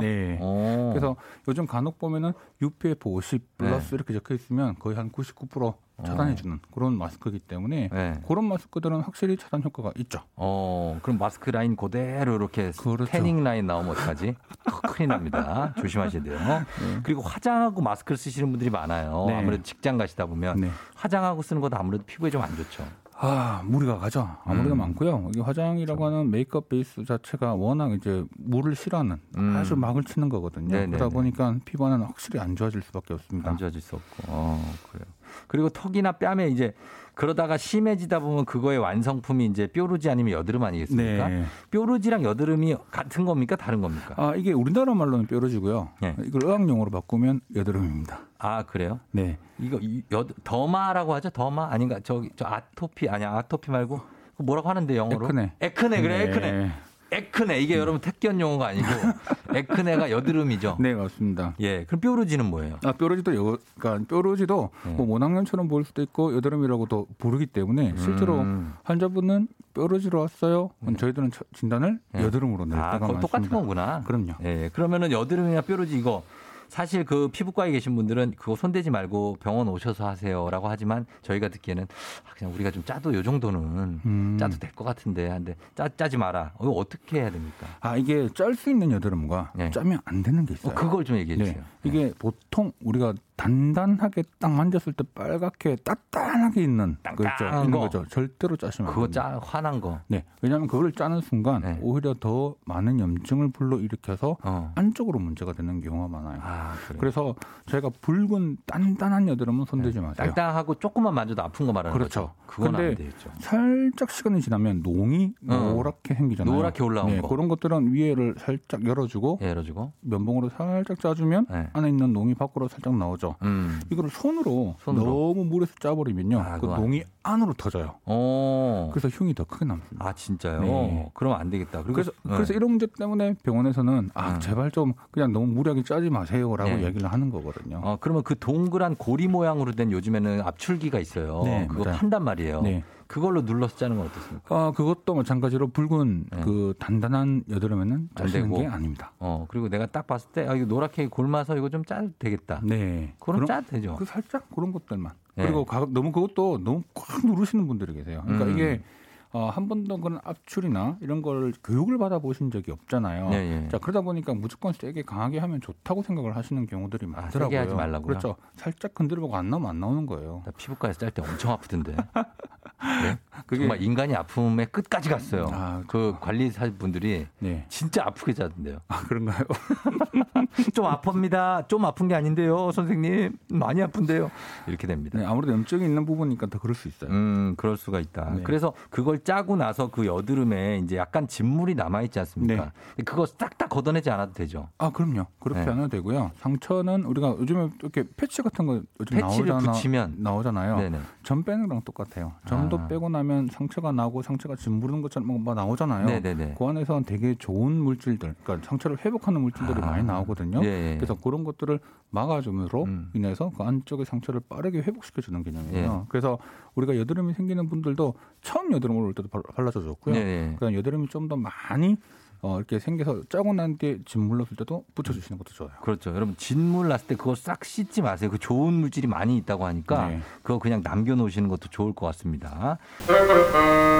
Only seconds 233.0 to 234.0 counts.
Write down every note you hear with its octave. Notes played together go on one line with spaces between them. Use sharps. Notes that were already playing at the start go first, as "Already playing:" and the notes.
F3
G3
G3
F3
D#3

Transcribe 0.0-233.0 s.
네. 오. 그래서 요즘 간혹 보면은 UPF 50 플러스 네. 이렇게 적혀 있으면 거의 한 99% 차단해주는 그런 마스크이기 때문에 네. 그런 마스크들은 확실히 차단 효과가 있죠. 어, 그럼 마스크 라인 그대로 이렇게 그렇죠. 태닝 라인 나오면 어떡하지? 큰일 납니다. 조심하셔야 돼요. 그리고 화장하고 마스크를 쓰시는 분들이 많아요. 네. 아무래도 직장 가시다 보면 네. 화장하고 쓰는 것도 아무래도 피부에 좀 안 좋죠. 아, 무리가 가죠. 아 무리가 음. 많고요. 이게 화장이라고 하는 메이크업 베이스 자체가 워낙 이제 물을 싫어하는 음. 아주 막을 치는 거거든요. 네네네. 그러다 보니까 피부는 확실히 안 좋아질 수밖에 없습니다. 안 좋아질 수 없고. 어, 그래요. 그리고 턱이나 뺨에 이제 그러다가 심해지다 보면 그거의 완성품이 이제 뾰루지 아니면 여드름 아니겠습니까? 네. 뾰루지랑 여드름이 같은 겁니까? 다른 겁니까? 아, 이게 우리나라 말로는 뾰루지고요. 네. 이걸 의학용어로 바꾸면 여드름입니다. 아, 그래요? 네. 이거 이- 여 더마라고 하죠? 더마 아닌가? 저기 저 아토피 아니야? 아토피 말고 그 뭐라고 하는데 영어로? 에크네. 에크네 그래 네. 에크네. 에크네 이게 여러분 택견 용어가 아니고 에크네가 여드름이죠. 네, 맞습니다. 예. 그럼 뾰루지는 뭐예요? 아, 뾰루지도 여, 그러니까 뾰루지도 네. 뭐 모낭염처럼 보일 수도 있고 여드름이라고도 부르기 때문에 실제로 음. 환자분은 뾰루지로 왔어요. 그럼 저희들은 처- 진단을 네. 여드름으로 낼 아, 때가 그럼 똑같은. 거구나. 그럼요. 예. 그러면은 여드름이나 뾰루지 이거 사실 그 피부과에 계신 분들은 그거 손대지 말고 병원 오셔서 하세요라고 하지만 저희가 듣기에는 아, 그냥 우리가 좀 짜도 요 정도는 음. 짜도 될 것 같은데 한데 짜 짜지 마라. 이거 어떻게 해야 됩니까? 아, 이게 짤 수 있는 여드름과 짜면 안 되는 게 있어요. 어, 그걸 좀 얘기해 네. 주세요. 이게 보통 우리가 단단하게 딱 만졌을 때 빨갛게 따뜻하게 있는 그렇죠. 있는 거. 거죠. 절대로 짜시면 안 그거. 짜 화난 거. 네. 왜냐하면 그걸 짜는 순간 오히려 더 많은 염증을 불러 일으켜서 안쪽으로 문제가 되는 경우가 많아요. 그래요? 그래서 저희가 붉은 단단한 여드름은 손대지 마세요. 땅땅하고 조금만 만져도 아픈 거 말하는 그렇죠. 거죠. 그건 안 되겠죠. 살짝 시간이 지나면 농이 어. 노랗게 생기잖아요. 노랗게 올라온 네, 거. 그런 것들은 위에를 살짝 열어주고, 열어주고 면봉으로 살짝 짜주면 안에 있는 농이 밖으로 살짝 나오죠. 네. 음. 이거를 손으로, 손으로. 아, 너무 물에서 짜버리면요, 그 그거 안 농이 안으로 터져요. 어. 그래서 흉이 더 크게 남습니다. 아 진짜요? 네. 그러면 안 되겠다. 그래서 네. 그래서 이런 문제 때문에 병원에서는 아 제발 좀 그냥 너무 무리하게 짜지 마세요라고 네. 얘기를 하는 거거든요. 어, 그러면 그 동그란 고리 모양으로 된 요즘에는 압출기가 있어요. 네, 그거 맞아요. 판단 말이에요. 네. 그걸로 눌러서 짜는 건 어떻습니까? 아 그것도 마찬가지로 붉은 그 단단한 여드름에는 네. 되고. 게 아닙니다. 어, 그리고 내가 딱 봤을 때, 아, 이거 노랗게 골마서 이거 좀 짜도 되겠다. 네. 그럼 그럼- 짜도 되죠. 그 살짝 그런 것들만. 네. 그리고 가- 너무 그것도 너무 꽉 누르시는 분들이 계세요. 그러니까 음. 이게 어, 한 번도 그런 압출이나 이런 걸 교육을 받아보신 적이 없잖아요. 네, 네. 자, 그러다 보니까 무조건 세게 강하게 하면 좋다고 생각을 하시는 경우들이 많더라고요. 아, 세게 하지 말라고요? 그렇죠. 살짝 건드려보고 안 나오면 안 나오는 거예요. 나 피부과에서 짤 때 엄청 아프던데. 네? 정말 인간이 아픔의 끝까지 갔어요. 그 관리사 분들이 진짜 아프게 짜던데요. 아, 그런가요? 좀 아픕니다. 좀 아픈 게 아닌데요, 선생님. 많이 아픈데요. 이렇게 됩니다. 네, 아무래도 염증이 있는 부분이니까 더 그럴 수 있어요. 음, 그럴 수가 있다. 네. 그래서 그걸 짜고 나서 그 여드름에 이제 약간 진물이 남아 있지 않습니까? 그거 싹 다 걷어내지 않아도 되죠. 아, 그럼요. 그렇게 네. 안 해도 되고요. 상처는 우리가 요즘에 이렇게 패치 같은 거 요즘 패치를 나오잖아, 붙이면. 나오잖아요. 네네. 점 빼는 거랑 똑같아요. 점도 아. 빼고 나면 상처가 나고 상처가 짓무르는 것처럼 막 나오잖아요. 네네네. 그 안에서 되게 좋은 물질들, 그러니까 상처를 회복하는 물질들이 아. 많이 나오 거든요. 예, 예. 그래서 그런 것들을 막아줌으로 인해서 그 안쪽의 상처를 빠르게 회복시켜 주는 개념이에요. 예. 그래서 우리가 여드름이 생기는 분들도 처음 여드름을 올 때도 발- 발라줘 줬고요. 예, 예. 그다음 여드름이 좀 더 많이 어, 이렇게 생겨서 짜고 난 뒤에 짓물렀을 때도 붙여주시는 것도 좋아요. 그렇죠. 여러분 진물 났을 때 그거 싹 씻지 마세요. 그 좋은 물질이 많이 있다고 하니까 네. 그거 그냥 남겨놓으시는 것도 좋을 것 같습니다.